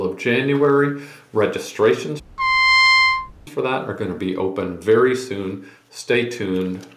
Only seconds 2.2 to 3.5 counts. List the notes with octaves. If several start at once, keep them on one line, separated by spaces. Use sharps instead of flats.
C6